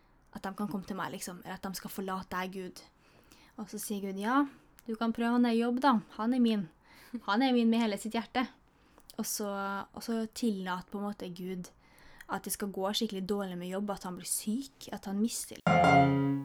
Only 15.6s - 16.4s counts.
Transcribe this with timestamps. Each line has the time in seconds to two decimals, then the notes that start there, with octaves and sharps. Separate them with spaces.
15.67 F2 F5
15.84 C#3 F5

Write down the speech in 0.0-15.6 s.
at de kan komme til meg, liksom, eller at de skal forlate deg, Gud. Og så sier Gud ja, du kan prøve han er jobb, da. Han er min. Han er min med hele sitt hjerte. Og så, så tillater på en måte Gud at det skal gå skikkelig dårlig med jobb, at han blir syk, at han mister